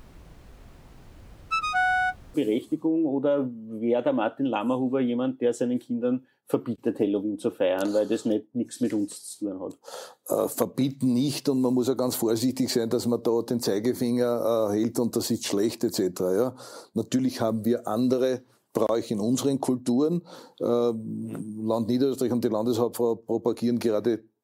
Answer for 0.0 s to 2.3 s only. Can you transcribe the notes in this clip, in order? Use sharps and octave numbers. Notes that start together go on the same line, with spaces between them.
E6
D#6
F#5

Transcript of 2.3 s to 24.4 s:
Berechtigung oder wäre der Martin Lammerhuber jemand, der seinen Kindern verbietet, Halloween zu feiern, weil das nicht nichts mit uns zu tun hat? Äh, verbieten nicht und man muss ja ganz vorsichtig sein, dass man da den Zeigefinger äh, hält und das ist schlecht etc. Ja? Natürlich haben wir andere Bräuche in unseren Kulturen. Äh, Land Niederösterreich und die Landeshauptfrau propagieren gerade